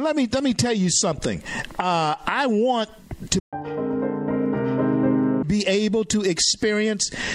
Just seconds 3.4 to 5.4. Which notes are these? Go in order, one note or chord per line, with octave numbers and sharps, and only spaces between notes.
D3 G5
A#4
G#3 C4
A#4
D3 C5
G#3 C4 A#4
C3 A#4
D#3 G#3 C4 C5
C3 C5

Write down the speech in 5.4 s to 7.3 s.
be able to experience